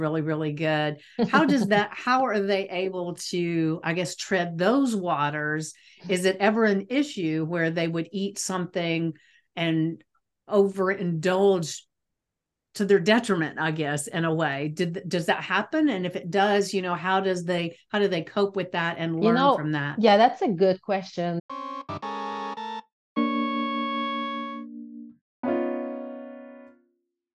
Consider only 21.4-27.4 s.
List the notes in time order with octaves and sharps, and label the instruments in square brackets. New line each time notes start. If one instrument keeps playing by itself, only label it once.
[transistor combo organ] C4 C#4
G2 D#3 E3 D4
G#3 C#4 A4 A#4
A3 A#4 A5
[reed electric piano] A#3 D4 [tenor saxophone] C#5
[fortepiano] B3 C#4 D#4 F4